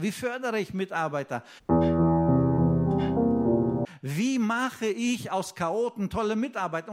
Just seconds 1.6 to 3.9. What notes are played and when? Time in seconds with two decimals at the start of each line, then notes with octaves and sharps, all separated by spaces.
1.69 E2
1.98 E3
2.28 C3
2.58 E2
2.86 G3
3.16 A#3
3.45 A#2